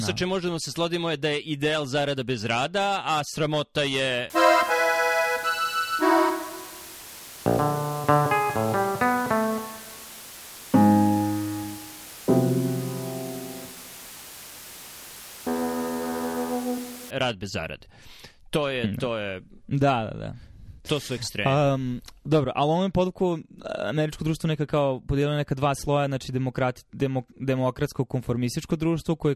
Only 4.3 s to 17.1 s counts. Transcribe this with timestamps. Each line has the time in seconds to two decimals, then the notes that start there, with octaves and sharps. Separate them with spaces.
4.35 E4 C5 D#5 F5 C6 E6
4.69 B4 E5 G#5
5.44 E6 F#6
6.01 D#4 E4 F#4
7.46 A#1
7.59 D3
8.09 D3
8.31 G#4
8.56 A2
8.74 G3
9.01 B3
9.31 A3
10.74 G#2
12.28 C3 F3 F#3 B3 C4
15.47 E2 B3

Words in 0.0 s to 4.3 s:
sa čem možemo se slodimo je da je ideal zarada bez rada, a sramota je